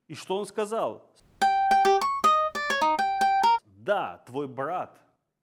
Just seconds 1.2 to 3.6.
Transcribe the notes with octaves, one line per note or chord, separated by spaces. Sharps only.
G5
G5
G4
C#6
D#5
D5
C#5
D#4
G5
G5
A#4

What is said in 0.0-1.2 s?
И что он сказал?